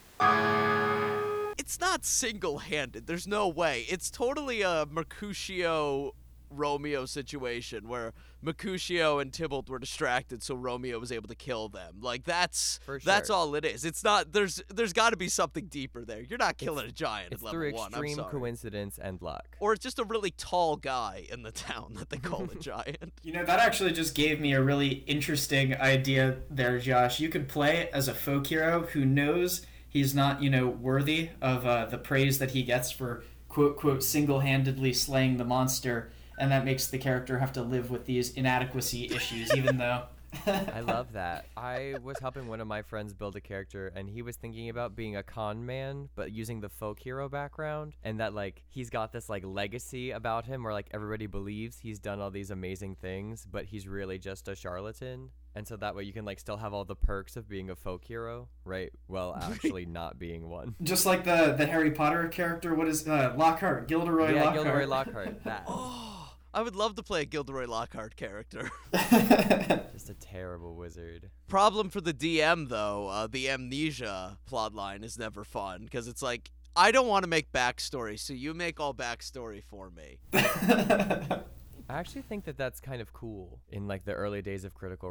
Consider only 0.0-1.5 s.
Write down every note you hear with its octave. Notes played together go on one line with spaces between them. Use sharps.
G1 A2 G#4 F#5 D6 D#6 G#6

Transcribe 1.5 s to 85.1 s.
It's not single-handed. There's no way. It's totally a Mercutio Romeo situation where Mercutio and Tybalt were distracted, so Romeo was able to kill them. Like that's For that's all it is. It's not. There's there's got to be something deeper there. You're not killing a giant It's at level through one. I'm extreme sorry. coincidence and luck. or it's just a really tall guy in the town that they call a giant. You know, that actually just gave me a really interesting idea there, Josh. You could play as a folk hero who knows he's not, you know, worthy of uh, the praise that he gets for quote quote single handedly slaying the monster, and that makes the character have to live with these inadequacy issues, even though. I love that. I was helping one of my friends build a character, and he was thinking about being a con man, but using the folk hero background, and that like he's got this like legacy about him, where like everybody believes he's done all these amazing things, but he's really just a charlatan. And so that way you can like still have all the perks of being a folk hero, right? Well, actually not being one. Just like the the Harry Potter character, what is uh, Lockhart, Gilderoy Lockhart. yeah, Lockhart. Gilderoy Lockhart. That. Oh, I would love to play a Gilderoy Lockhart character. Just a terrible wizard. Problem for the DM though, uh, the amnesia plotline is never fun because it's like I don't want to make backstory, so you make all backstory for me. I actually think that that's kind of cool in like the early days of Critical